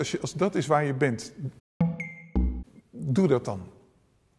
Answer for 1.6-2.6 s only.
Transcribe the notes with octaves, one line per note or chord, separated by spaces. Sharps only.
E3
C7
B1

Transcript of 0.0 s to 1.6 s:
Als, je, als dat is waar je bent,